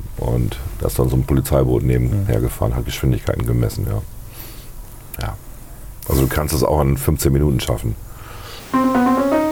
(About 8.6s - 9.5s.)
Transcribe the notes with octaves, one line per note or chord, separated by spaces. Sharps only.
C4
C4
B3
C4
C#4
D#4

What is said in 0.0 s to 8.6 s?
Und da ist dann so ein Polizeiboot nebenher gefahren, hat Geschwindigkeiten gemessen, ja. Ja. Also du kannst es auch in 15 Minuten schaffen.